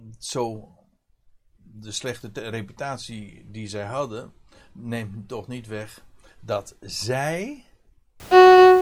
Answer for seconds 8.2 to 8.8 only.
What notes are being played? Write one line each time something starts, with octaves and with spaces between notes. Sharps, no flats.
F#4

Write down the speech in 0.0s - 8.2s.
zo de slechte reputatie die zij hadden, neemt toch niet weg dat zij